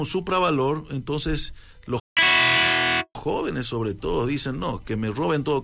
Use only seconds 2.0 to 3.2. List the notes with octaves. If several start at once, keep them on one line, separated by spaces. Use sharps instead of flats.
E4 F#4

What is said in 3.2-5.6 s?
jóvenes sobre todo dicen, no, que me robe en todo